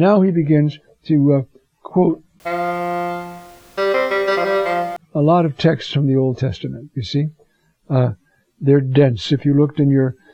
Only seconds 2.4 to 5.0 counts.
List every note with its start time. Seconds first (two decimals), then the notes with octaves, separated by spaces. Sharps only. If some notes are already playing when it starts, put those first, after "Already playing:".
2.46 F3
3.78 G3
3.94 C4
4.11 G3
4.27 G3
4.37 F3
4.44 G3
4.66 F3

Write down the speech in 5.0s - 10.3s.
a lot of texts from the Old Testament. You see, uh, they're dense. If you looked in your